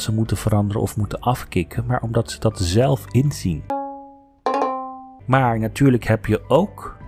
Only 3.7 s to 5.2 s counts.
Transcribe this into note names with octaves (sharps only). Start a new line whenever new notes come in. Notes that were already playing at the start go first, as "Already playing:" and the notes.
Already playing: C#4
C4
C#4
C4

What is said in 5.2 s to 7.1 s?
Maar natuurlijk heb je ook